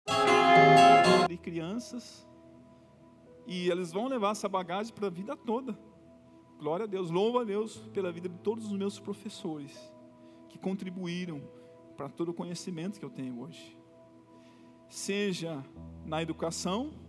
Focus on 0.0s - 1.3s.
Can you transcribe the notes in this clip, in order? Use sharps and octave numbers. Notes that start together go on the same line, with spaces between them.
C4 C#4 G#4 E5
F4 F#4
D#2
C#5 E5
B2 F#3 G#3 D#4 F4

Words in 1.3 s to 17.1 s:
de crianças e eles vão levar essa bagagem para a vida toda. Glória a Deus, louvo a Deus pela vida de todos os meus professores que contribuíram para todo o conhecimento que eu tenho hoje. Seja na educação,